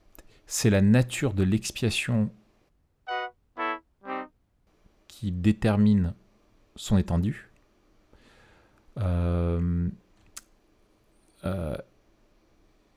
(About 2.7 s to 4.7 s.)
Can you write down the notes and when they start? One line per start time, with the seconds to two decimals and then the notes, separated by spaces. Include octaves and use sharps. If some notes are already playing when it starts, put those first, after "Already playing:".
3.07 F#4 B4 D#5 F#5
3.56 B3 E4 A4 C#5
4.03 G3 C4 D#4 G4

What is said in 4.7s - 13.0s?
qui détermine son étendue, euh, euh,